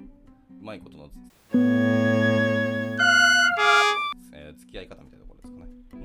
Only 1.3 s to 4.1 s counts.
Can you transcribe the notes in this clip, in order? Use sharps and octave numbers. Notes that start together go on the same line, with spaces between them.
A2 B3 C#5 G#6
F5 F#6
G#4 D6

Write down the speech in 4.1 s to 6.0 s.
えー付き合い方みたいなところですかね。